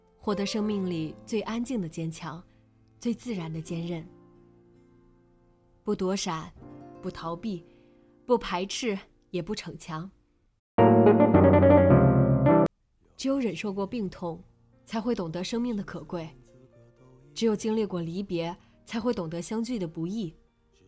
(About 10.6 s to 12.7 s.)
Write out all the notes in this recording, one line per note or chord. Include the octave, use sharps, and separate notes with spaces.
A2 F#3 A#3 A#4
G#3 G#4
D4
F#2 D#3 G3 D4
C#4
D4
C#4
D4
C#4
C#2 C3 F3
E3 G3 D4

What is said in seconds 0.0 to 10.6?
获得生命里最安静的坚强，最自然的坚韧。不躲闪，不逃避，不排斥，也不逞强。